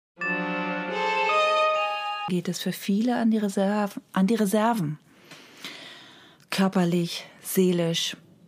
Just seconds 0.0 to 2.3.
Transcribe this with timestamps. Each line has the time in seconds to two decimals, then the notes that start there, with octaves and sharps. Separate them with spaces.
0.21 F3 F#3 D4 D6 A6 E7
0.90 G#4 A4 C5
1.29 D#5 D#6
1.75 G#5 D#7 F7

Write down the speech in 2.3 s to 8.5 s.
geht es für viele an die, Reserven, an die Reserven. Körperlich, seelisch,